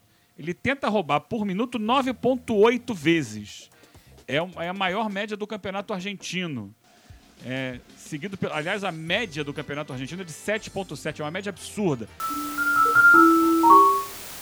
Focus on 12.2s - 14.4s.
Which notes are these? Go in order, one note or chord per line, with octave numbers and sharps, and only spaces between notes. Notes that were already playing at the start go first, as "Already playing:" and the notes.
Already playing: E6
D4
D4 F6
E6
A#4
F6
E4 E6
E4
A#5
G4 C#6